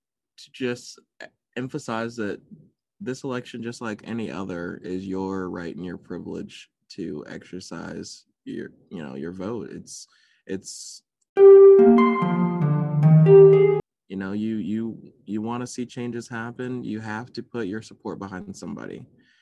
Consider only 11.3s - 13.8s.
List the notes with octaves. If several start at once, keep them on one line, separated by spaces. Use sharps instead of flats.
G4
A#3
C6
F3
D3
D#3
G4
G#4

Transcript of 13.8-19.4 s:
you know you you you want to see changes happen you have to put your support behind somebody.